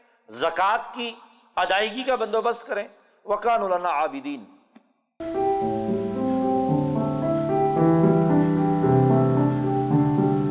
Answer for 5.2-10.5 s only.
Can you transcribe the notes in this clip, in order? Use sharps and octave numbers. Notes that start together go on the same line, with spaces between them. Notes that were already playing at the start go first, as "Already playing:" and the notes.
Already playing: E4
G4
A2
G3
C4
G4
D3
A3
E4
G4
E3
G3
D4
G4
C3
A3
D4
G4
D3
G3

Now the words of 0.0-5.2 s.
زکوٰۃ کی ادائیگی کا بندوبست کریں۔ وقان اللہ عابدین۔